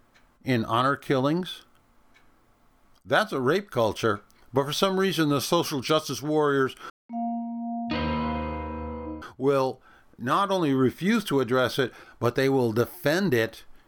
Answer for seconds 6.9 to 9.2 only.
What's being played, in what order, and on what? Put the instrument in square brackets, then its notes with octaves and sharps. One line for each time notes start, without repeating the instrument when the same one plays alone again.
[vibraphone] A#3 F5
[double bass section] D#2 [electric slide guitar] D#4 B4 C5